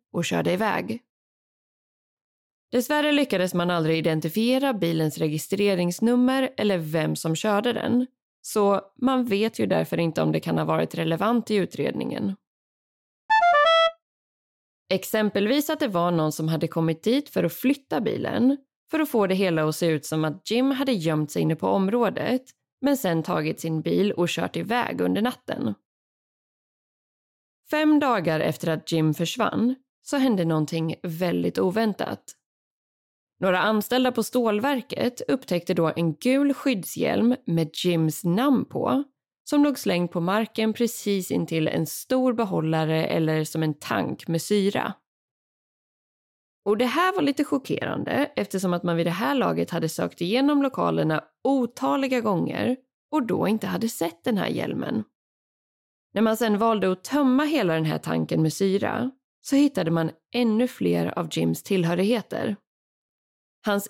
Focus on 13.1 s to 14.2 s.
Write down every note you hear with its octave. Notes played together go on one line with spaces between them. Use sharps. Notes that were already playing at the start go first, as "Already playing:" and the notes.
A5
F5
D5
E5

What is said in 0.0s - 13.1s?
och körde iväg. Dessvärre lyckades man aldrig identifiera bilens registreringsnummer eller vem som körde den, så man vet ju därför inte om det kan ha varit relevant i utredningen.